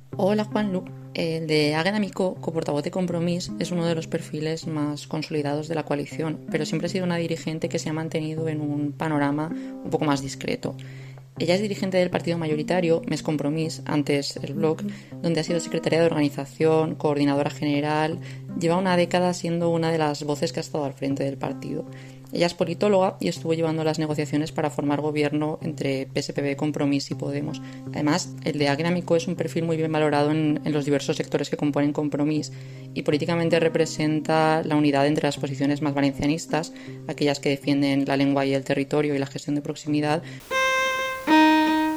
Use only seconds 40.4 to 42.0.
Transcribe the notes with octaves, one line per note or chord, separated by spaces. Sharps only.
C5
D#4